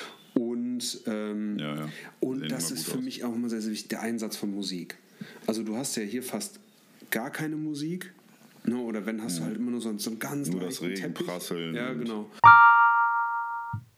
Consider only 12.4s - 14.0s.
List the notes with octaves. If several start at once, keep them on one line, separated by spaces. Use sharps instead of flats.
A#5 D6 F6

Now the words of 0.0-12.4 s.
Und, ähm, Ja, ja. und das ist für aus. mich auch immer sehr, sehr wichtig, der Einsatz von Musik. Also du hast ja hier fast gar keine Musik. Ne, oder wenn hast du halt immer nur so, einen- so einen ganz Nur das. Regenprasseln Ja, und- genau.